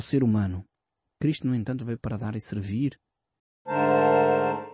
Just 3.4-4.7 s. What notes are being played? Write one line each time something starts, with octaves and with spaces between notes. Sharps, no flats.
G#2 D3 A3 A#4 C5 A5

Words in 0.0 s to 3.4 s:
o ser humano. Cristo, no entanto, veio para dar e servir.